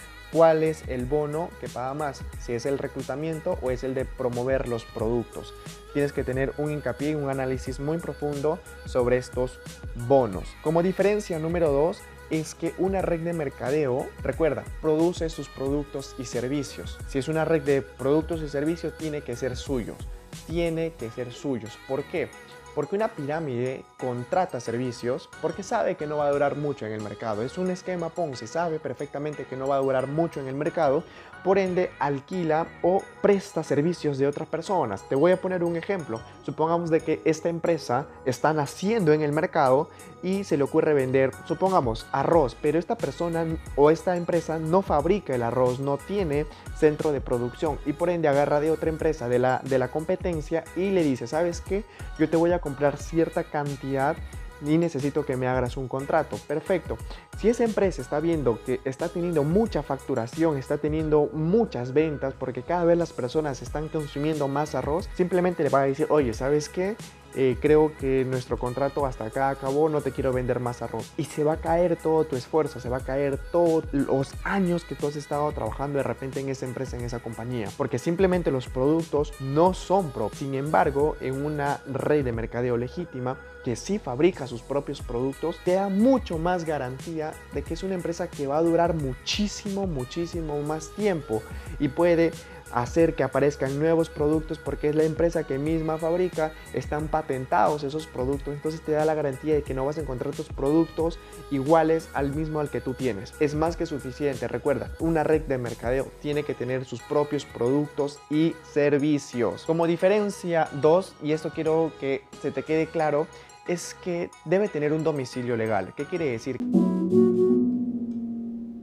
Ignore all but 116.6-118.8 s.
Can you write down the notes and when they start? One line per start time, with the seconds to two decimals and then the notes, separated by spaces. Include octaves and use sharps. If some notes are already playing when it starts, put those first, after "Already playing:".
Already playing: B3
116.73 F#3 E4
117.11 A#2 F#4
117.36 F#4
117.49 B3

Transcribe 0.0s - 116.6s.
¿Cuál es el bono que paga más? Si es el reclutamiento o es el de promover los productos. Tienes que tener un hincapié y un análisis muy profundo sobre estos bonos. Como diferencia número dos, es que una red de mercadeo, recuerda, produce sus productos y servicios. Si es una red de productos y servicios, tiene que ser suyos. Tiene que ser suyos. ¿Por qué? Porque una pirámide contrata servicios porque sabe que no va a durar mucho en el mercado. Es un esquema Ponzi, sabe perfectamente que no va a durar mucho en el mercado, por ende alquila o presta servicios de otras personas. Te voy a poner un ejemplo. Supongamos de que esta empresa está naciendo en el mercado y se le ocurre vender, supongamos, arroz, pero esta persona o esta empresa no fabrica el arroz, no tiene centro de producción y por ende agarra de otra empresa de la, de la competencia y le dice, ¿sabes qué? Yo te voy a comprar cierta cantidad y necesito que me hagas un contrato. Perfecto. Si esa empresa está viendo que está teniendo mucha facturación, está teniendo muchas ventas, porque cada vez las personas están consumiendo más arroz, simplemente le va a decir, oye, ¿sabes qué? Eh, creo que nuestro contrato hasta acá acabó, no te quiero vender más arroz. Y se va a caer todo tu esfuerzo, se va a caer todos los años que tú has estado trabajando de repente en esa empresa, en esa compañía. Porque simplemente los productos no son propios. Sin embargo, en una red de mercadeo legítima, que sí fabrica sus propios productos, te da mucho más garantía de que es una empresa que va a durar muchísimo, muchísimo más tiempo y puede hacer que aparezcan nuevos productos porque es la empresa que misma fabrica, están patentados esos productos, entonces te da la garantía de que no vas a encontrar tus productos iguales al mismo al que tú tienes. Es más que suficiente, recuerda, una red de mercadeo tiene que tener sus propios productos y servicios. Como diferencia 2, y esto quiero que se te quede claro, es que debe tener un domicilio legal. ¿Qué quiere decir?